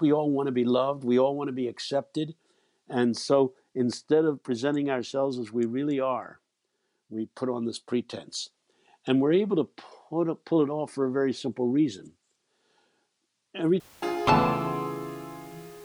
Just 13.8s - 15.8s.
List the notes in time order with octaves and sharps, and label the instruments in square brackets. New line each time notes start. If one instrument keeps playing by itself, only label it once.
[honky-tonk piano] F4 G#4
[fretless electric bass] C#3 E3 [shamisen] A3 B3 A5 [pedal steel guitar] C6 D6 E6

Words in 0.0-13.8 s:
we all want to be loved. We all want to be accepted. And so instead of presenting ourselves as we really are, we put on this pretense. And we're able to put it, pull it off for a very simple reason. Every